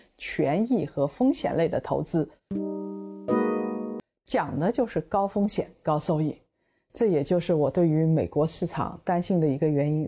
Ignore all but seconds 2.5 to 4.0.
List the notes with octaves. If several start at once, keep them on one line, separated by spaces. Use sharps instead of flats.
G3 D#4
G#3 A#3 D#4 F#4 B4 D#5